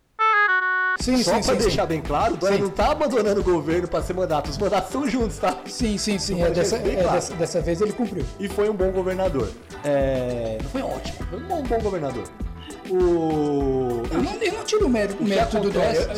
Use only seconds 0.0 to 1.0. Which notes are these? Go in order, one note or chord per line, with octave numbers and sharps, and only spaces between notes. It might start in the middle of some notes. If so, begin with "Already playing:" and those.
A4
G#4
F#4
F#4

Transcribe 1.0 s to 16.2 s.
Sim, Só sim, pra sim, deixar sim. bem claro, o Dória Sim. não tá abandonando o governo pra ser mandato. Os mandatos são juntos, tá? Sim, sim, sim. É dessa, é claro. dessa, dessa vez ele cumpriu. E foi um bom governador. É, Não foi ótimo, foi um bom, bom governador. O. Eu não, eu não tiro o mérito, o mérito do acontece, Dória.